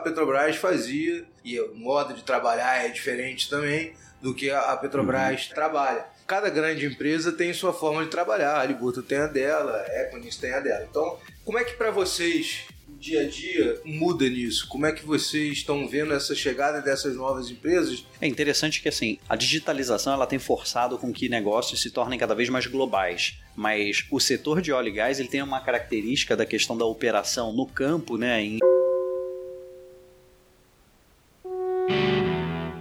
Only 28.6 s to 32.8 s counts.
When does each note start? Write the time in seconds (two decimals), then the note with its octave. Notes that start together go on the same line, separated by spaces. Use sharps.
28.61 F#4 C5
31.46 F#4
31.90 D2 G3
32.24 E2